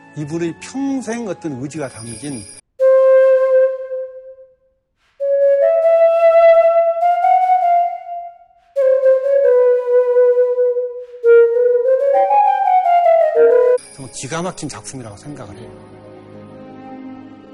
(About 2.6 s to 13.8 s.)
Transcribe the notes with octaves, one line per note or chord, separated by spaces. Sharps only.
C5
C#5
C#5
E5
E5
F5
F#5
F#5
F5
C#5
C5
C5
C#5
B4
A#4
B4
C5
C#5
G5
G#5
G5
F#5
F5
E5
D#5
A#4
B4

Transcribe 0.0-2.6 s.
이분의 평생 어떤 의지가 담긴